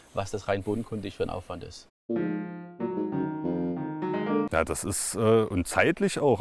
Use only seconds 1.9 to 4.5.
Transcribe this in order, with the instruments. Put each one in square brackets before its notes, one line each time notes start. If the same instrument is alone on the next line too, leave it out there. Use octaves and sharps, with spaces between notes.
[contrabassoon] A#2
[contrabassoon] G#2 [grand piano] F3
[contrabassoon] A#2 [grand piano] F#3
[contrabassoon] G#2
[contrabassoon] F#2 [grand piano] D#3
[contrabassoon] F2
[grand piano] D#3
F#3
G#3
[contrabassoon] D3 [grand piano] A#3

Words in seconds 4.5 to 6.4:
Ja, das ist äh, und zeitlich auch.